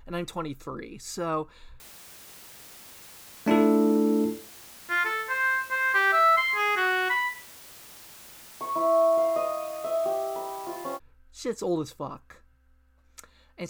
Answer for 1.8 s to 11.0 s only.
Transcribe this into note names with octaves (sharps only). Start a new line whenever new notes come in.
A3 D4 E4 F4 A4
F4
A4
C5
C5
G4
E5
C6
G#4
F#4
B5
C#6
E4
F5
D#5
E5
G4
B5
F4
C#4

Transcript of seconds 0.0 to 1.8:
and I'm 23, so